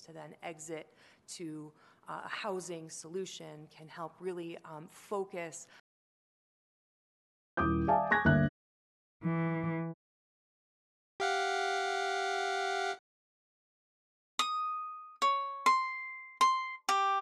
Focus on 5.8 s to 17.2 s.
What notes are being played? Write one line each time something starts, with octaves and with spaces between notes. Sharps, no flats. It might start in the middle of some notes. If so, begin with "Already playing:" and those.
D#1 E4 D6 D#6 G6
D5 E5 F5 G#5 A5
G#5 C#6 F#6 G#6 A#6
G1 D2 D3 A#3 E5 F#6
E3
G4 F5 F#5
D#6
C#5
C6
C6
G4